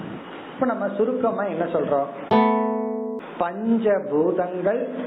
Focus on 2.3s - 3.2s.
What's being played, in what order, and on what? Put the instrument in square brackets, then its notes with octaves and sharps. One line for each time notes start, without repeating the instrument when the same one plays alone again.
[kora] A3 B3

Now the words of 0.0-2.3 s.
இப்ப நம்ம சுருக்கமா என்ன சொல்றோம்?